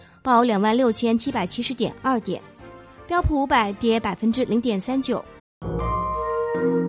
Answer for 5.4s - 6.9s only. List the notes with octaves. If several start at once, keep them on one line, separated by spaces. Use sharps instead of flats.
A#1 G#2 E3
D#5 C6 D6
A#4
F3 C4 D#4